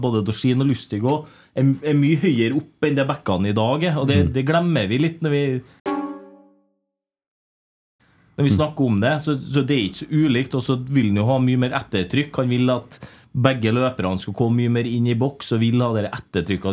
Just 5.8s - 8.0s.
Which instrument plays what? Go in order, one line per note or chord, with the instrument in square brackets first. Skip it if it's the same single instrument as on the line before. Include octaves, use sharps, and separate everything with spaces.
[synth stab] G3 C#4 D4